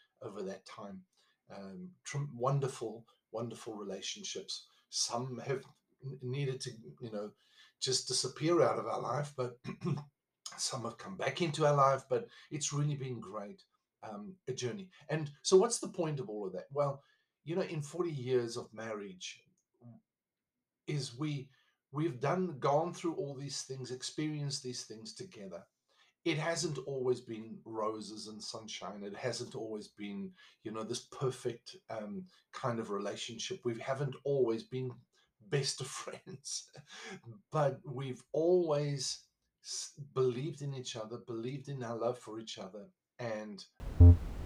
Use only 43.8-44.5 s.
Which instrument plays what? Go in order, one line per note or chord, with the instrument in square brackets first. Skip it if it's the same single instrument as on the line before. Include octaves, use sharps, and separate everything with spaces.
[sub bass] F2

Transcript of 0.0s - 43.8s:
over that time. Um, wonderful, wonderful relationships. Some have needed to, you know, just disappear out of our life, but some have come back into our life. But it's really been great, um, a journey. And so, what's the point of all of that? Well, you know, in 40 years of marriage, is we we've done gone through all these things experienced these things together. It hasn't always been roses and sunshine. It hasn't always been you know this perfect um, kind of relationship. We haven't always been best of friends but we've always believed in each other believed in our love for each other and